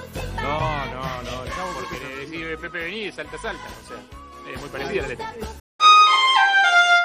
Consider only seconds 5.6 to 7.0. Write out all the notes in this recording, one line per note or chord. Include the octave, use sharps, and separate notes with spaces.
D#6
C6
G5
F5